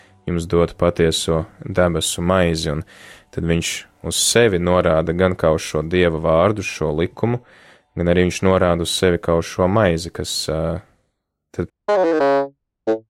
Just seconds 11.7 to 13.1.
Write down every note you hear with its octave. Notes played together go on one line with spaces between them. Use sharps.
G#3
F#3
E3
D#3
C#3
A2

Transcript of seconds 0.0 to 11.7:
jums dod patieso debesu maizi, un tad viņš uz sevi norāda gan kā uz šo dieva vārdu, šo likumu, gan arī viņš norāda uz sevi kā uz šo maizi, kas tad